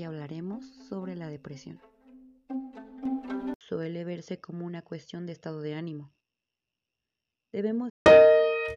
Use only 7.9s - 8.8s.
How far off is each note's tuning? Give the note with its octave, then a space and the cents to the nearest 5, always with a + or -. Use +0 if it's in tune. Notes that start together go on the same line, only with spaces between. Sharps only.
A#4 -25 D#5 +0